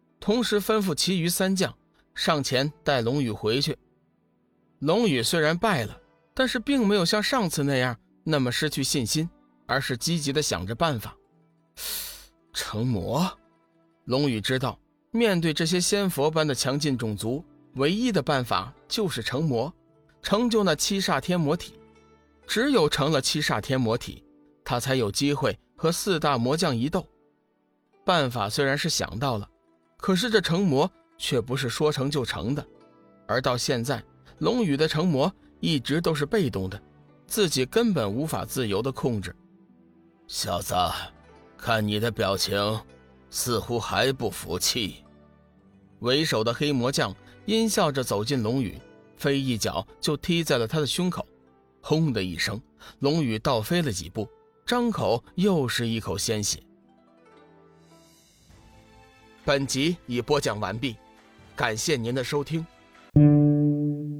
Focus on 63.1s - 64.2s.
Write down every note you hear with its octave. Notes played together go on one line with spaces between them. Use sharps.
D3